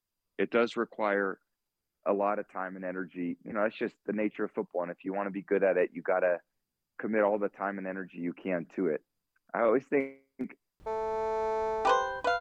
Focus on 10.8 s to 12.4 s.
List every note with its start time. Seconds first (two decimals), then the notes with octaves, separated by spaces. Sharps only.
10.86 A3
11.85 G4 B4 C5
12.24 B4 F5